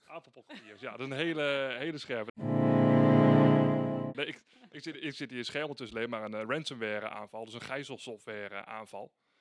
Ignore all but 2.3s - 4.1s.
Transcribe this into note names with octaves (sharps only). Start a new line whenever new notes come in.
A#2 D3 G#3 C4 E4